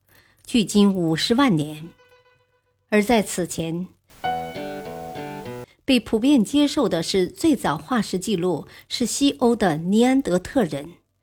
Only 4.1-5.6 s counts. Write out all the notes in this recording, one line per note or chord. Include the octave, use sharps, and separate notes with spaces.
E2 F#5
D3 G3 D4
E2
D3 G3 D4
B2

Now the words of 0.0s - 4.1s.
距今五十万年。而在此前，